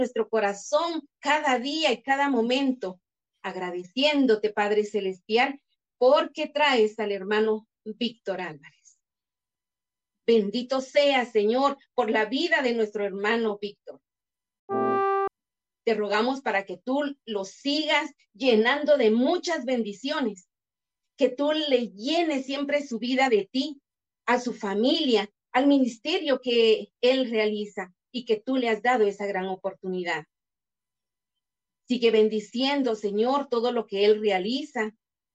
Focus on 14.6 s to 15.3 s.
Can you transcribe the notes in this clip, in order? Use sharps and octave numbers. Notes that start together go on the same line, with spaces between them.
A#2 A3 C4 G4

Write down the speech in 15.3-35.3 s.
Te rogamos para que tú lo sigas llenando de muchas bendiciones, que tú le llenes siempre su vida de ti, a su familia, al ministerio que él realiza y que tú le has dado esa gran oportunidad. Sigue bendiciendo, Señor, todo lo que él realiza.